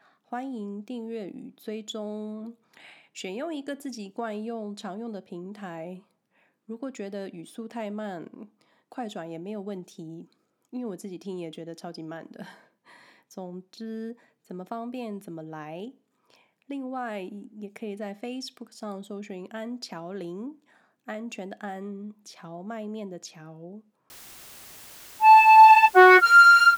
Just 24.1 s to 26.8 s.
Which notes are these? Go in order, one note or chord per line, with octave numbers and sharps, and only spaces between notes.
A5
F#4
F6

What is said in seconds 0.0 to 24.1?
欢迎订阅与追踪，选用一个自己惯用、常用的平台。如果觉得语速太慢，快转也没有问题，因为我自己听也觉得超级慢的。总之，怎么方便怎么来。另外，也可以在 Facebook 上搜寻安乔林，安全的安，荞麦面的荞，